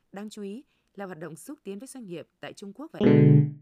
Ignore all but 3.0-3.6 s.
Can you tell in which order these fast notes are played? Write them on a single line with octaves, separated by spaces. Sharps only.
G#3 B2 D3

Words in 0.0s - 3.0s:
Đáng chú ý là hoạt động xúc tiến với doanh nghiệp tại Trung Quốc và